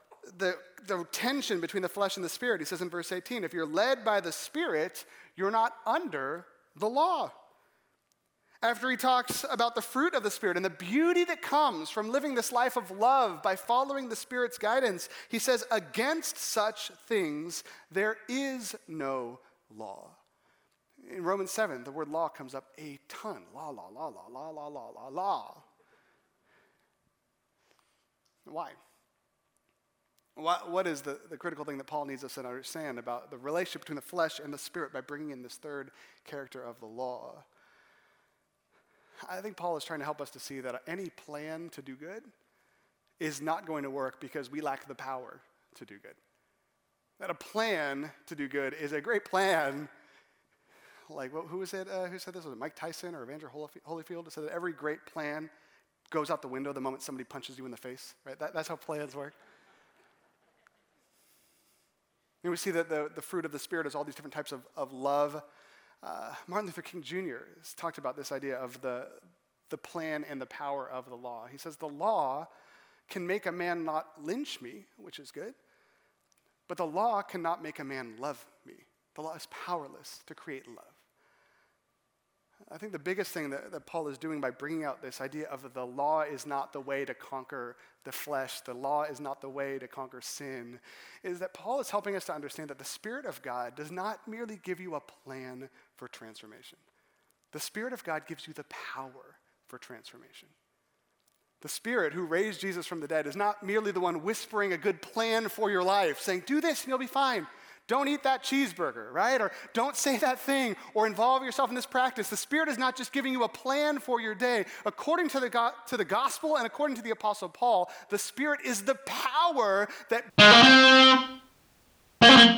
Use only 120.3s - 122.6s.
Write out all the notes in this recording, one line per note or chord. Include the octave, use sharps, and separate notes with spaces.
G#3
A#3
C4
A#3
C4
A#3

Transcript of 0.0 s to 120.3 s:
the, the tension between the flesh and the spirit, he says in verse 18, if you're led by the spirit, you're not under the law. After he talks about the fruit of the Spirit and the beauty that comes from living this life of love by following the Spirit's guidance, he says, Against such things there is no law. In Romans 7, the word law comes up a ton. Law, law, law, law, law, law, law, law, law. Why? What, what is the, the critical thing that Paul needs us to understand about the relationship between the flesh and the spirit by bringing in this third character of the law? I think Paul is trying to help us to see that any plan to do good is not going to work because we lack the power to do good. That a plan to do good is a great plan. Like, who was it? Uh, who said this? Was it Mike Tyson or Evander Holyfield? It said that every great plan goes out the window the moment somebody punches you in the face, right? That, that's how plans work. And we see that the, the fruit of the Spirit is all these different types of, of love. Uh, Martin Luther King Jr. has talked about this idea of the, the plan and the power of the law. He says, The law can make a man not lynch me, which is good, but the law cannot make a man love me. The law is powerless to create love. I think the biggest thing that, that, Paul is doing by bringing out this idea of the law is not the way to conquer the flesh, the law is not the way to conquer sin, is that Paul is helping us to understand that the Spirit of God does not merely give you a plan for transformation. The Spirit of God gives you the power for transformation. The Spirit who raised Jesus from the dead is not merely the one whispering a good plan for your life, saying, do this and you'll be fine. Don't eat that cheeseburger, right? Or don't say that thing or involve yourself in this practice. The Spirit is not just giving you a plan for your day. According to the, go- to the gospel and according to the Apostle Paul, the Spirit is the power that